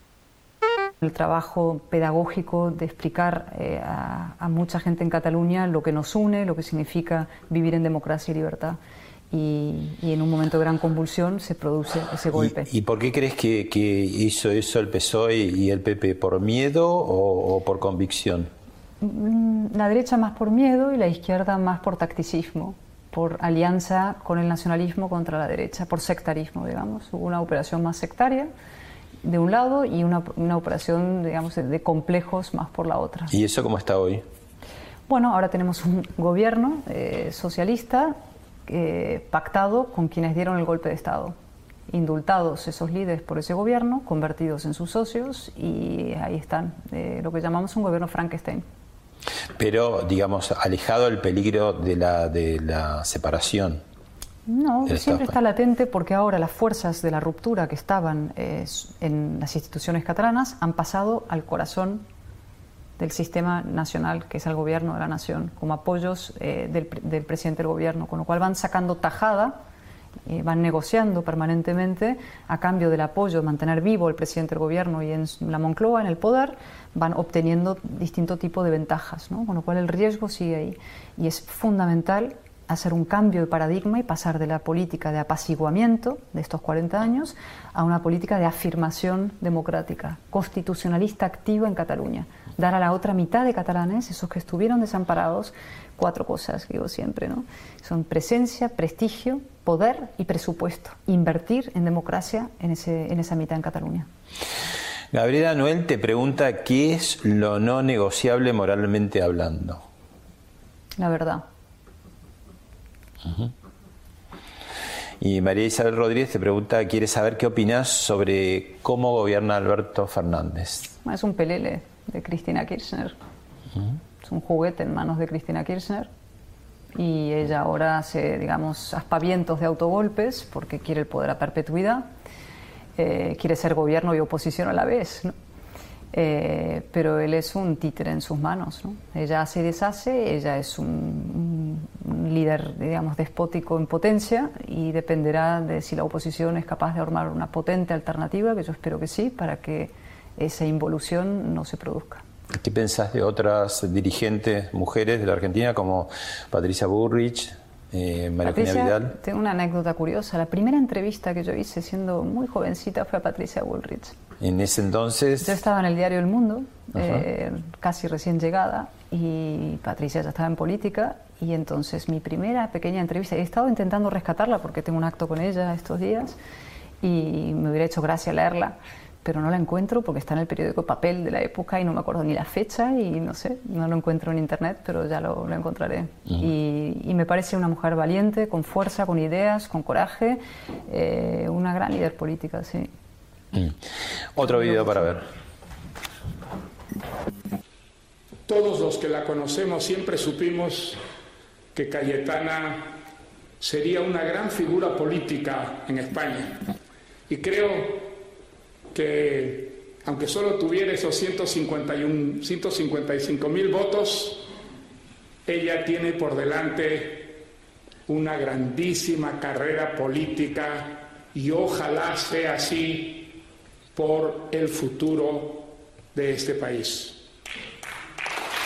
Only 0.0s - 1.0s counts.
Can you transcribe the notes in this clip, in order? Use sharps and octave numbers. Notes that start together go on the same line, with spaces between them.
A4
A#4
G4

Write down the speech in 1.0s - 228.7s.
el trabajo pedagógico de explicar eh, a mucha gente en Cataluña lo que nos une, lo que significa vivir en democracia y libertad y, en un momento de gran convulsión se produce ese golpe. ¿Y, por qué crees que, hizo eso el PSOE y el PP? ¿Por miedo o, por convicción? Mm, la derecha más por miedo y la izquierda más por tacticismo. Por alianza con el nacionalismo contra la derecha, por sectarismo, digamos. Hubo una operación más sectaria de un lado y una, una operación, digamos, de, complejos más por la otra. ¿Y eso cómo está hoy? Bueno, ahora tenemos un gobierno eh, socialista eh, pactado con quienes dieron el golpe de Estado. Indultados esos líderes por ese gobierno, convertidos en sus socios y ahí están, eh, lo que llamamos un gobierno Frankenstein. Pero, digamos, alejado el peligro de la, de la separación. No, siempre está latente porque ahora las fuerzas de la ruptura que estaban eh, en las instituciones catalanas han pasado al corazón del sistema nacional, que es el gobierno de la nación, como apoyos eh, del, del, presidente del gobierno, con lo cual van sacando tajada, eh, van negociando permanentemente a cambio del apoyo mantener vivo el presidente del gobierno y en la Moncloa, en el poder, van obteniendo distinto tipo de ventajas, ¿no? con lo cual el riesgo sigue ahí. Y es fundamental hacer un cambio de paradigma y pasar de la política de apaciguamiento de estos 40 años a una política de afirmación democrática, constitucionalista activa en Cataluña. Dar a la otra mitad de catalanes, esos que estuvieron desamparados, cuatro cosas que digo siempre, ¿no? Son presencia, prestigio, poder y presupuesto. Invertir en democracia en, ese, en esa mitad en Cataluña. Gabriela Noel te pregunta qué es lo no negociable moralmente hablando. La verdad. Y María Isabel Rodríguez te pregunta, quiere saber qué opinas sobre cómo gobierna Alberto Fernández. Es un pelele de Cristina Kirchner. Es un juguete en manos de Cristina Kirchner. Y ella ahora hace, digamos, aspavientos de autogolpes porque quiere el poder a perpetuidad. Eh, quiere ser gobierno y oposición a la vez. ¿no? Eh, pero él es un títere en sus manos. ¿no? Ella hace y deshace, ella es un, un, líder, digamos, despótico en potencia y dependerá de si la oposición es capaz de armar una potente alternativa, que yo espero que sí, para que esa involución no se produzca. ¿Qué pensás de otras dirigentes mujeres de la Argentina como Patricia Burrich, eh, María Patricia, Vidal. Tengo una anécdota curiosa. La primera entrevista que yo hice siendo muy jovencita fue a Patricia Bullrich. En ese entonces. Yo estaba en el diario El Mundo, eh, casi recién llegada, y Patricia ya estaba en política. Y entonces mi primera pequeña entrevista, he estado intentando rescatarla porque tengo un acto con ella estos días, y me hubiera hecho gracia leerla pero no la encuentro porque está en el periódico papel de la época y no me acuerdo ni la fecha y no sé, no lo encuentro en internet, pero ya lo, lo encontraré. y, y, me parece una mujer valiente, con fuerza, con ideas, con coraje, eh, una gran líder política, sí. Mm. Otro video para ver. Todos los que la conocemos siempre supimos que Cayetana sería una gran figura política en España. Y creo que aunque solo tuviera esos 151, 155 mil votos, ella tiene por delante una grandísima carrera política y ojalá sea así por el futuro de este país.